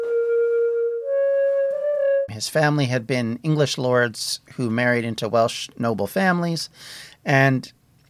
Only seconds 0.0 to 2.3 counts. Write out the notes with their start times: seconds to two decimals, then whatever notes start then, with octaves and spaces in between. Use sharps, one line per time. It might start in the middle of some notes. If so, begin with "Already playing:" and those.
Already playing: A#4
1.02 C#5
1.72 D5
1.96 C#5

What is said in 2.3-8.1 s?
His family had been English lords who married into Welsh noble families and